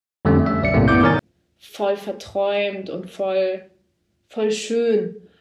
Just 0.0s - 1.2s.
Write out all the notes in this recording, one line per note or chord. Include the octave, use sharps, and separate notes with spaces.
F2 D3 G3 A3 C#4
E5
B1 D5 C#7
F#2 A2 C3 A3 A#3
B3 E4 D5 D6 G6
D#3 A#4 C#5 G#5 A6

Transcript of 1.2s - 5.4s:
voll verträumt und voll, voll schön.